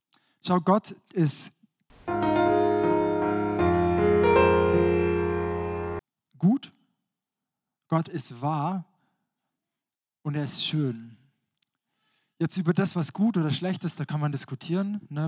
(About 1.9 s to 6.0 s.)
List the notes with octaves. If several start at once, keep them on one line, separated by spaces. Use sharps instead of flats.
G#2 F4
D#4
F4
G#3
F3 D#4
G#2
F2 F4
G#3
A#4
F2 C5
F3